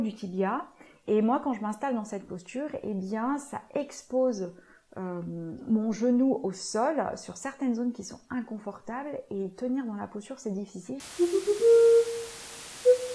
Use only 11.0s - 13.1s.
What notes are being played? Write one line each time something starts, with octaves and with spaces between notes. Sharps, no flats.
F4
G4
G#4
A#4
B4